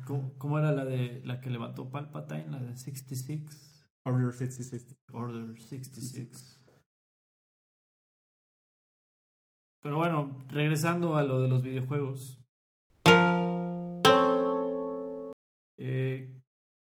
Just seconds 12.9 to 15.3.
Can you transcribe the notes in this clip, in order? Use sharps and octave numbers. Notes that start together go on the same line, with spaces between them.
F3 A#4
C4 A4 C#5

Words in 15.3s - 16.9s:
eh,